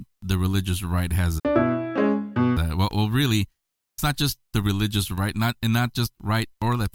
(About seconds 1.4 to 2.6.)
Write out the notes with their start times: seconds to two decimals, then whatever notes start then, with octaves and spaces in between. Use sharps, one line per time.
1.45 D4
1.56 B2 E4
1.95 G#3 C#4
2.36 B2